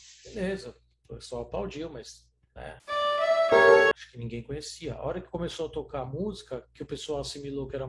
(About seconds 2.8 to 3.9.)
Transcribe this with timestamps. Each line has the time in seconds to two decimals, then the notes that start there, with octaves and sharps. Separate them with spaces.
2.88 D5
3.20 E5
3.51 G4 A#4 C#5
3.68 A4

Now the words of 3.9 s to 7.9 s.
Acho que ninguém conhecia. A hora que começou a tocar a música, que o pessoal assimilou que era a